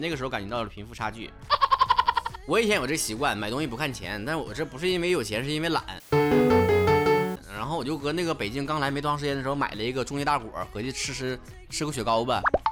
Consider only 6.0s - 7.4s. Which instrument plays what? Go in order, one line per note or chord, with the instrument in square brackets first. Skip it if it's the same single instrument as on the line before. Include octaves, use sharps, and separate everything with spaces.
[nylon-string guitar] D3 [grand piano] A4
[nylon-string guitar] B3 [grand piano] G#4
[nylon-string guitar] F#2 [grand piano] A4
[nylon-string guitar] F#2 [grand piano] G#4
[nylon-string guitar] D3 [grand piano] A4
[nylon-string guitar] F#3 [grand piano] A4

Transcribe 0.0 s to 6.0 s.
那个时候感觉到了贫富差距。我以前有这习惯，买东西不看钱，但我这不是因为有钱，是因为懒。